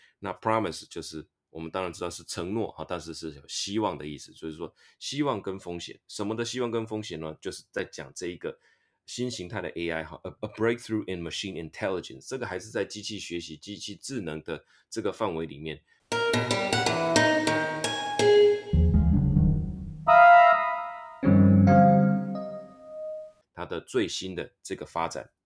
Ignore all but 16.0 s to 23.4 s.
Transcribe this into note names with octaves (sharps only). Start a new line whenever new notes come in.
A#4
B2
G3
F#5
E3
D#4
D#3
G#5
G#4
D#2 F3
D2 E3 F3 G#3
F1 C#3 F#3 D4
D1 F2 D#3 F#3
E5 F5 A#5 B5 D#6 E6
G2 D#3 F3 G3 C4 C#4
D3 F#3 G3 C4 F5
D#5